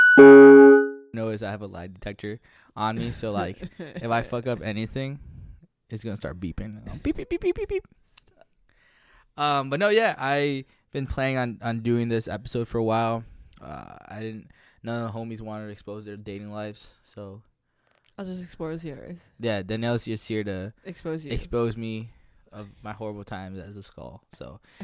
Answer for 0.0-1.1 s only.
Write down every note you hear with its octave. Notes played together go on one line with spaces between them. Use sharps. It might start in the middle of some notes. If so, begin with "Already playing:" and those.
Already playing: F#6
C#4 G#4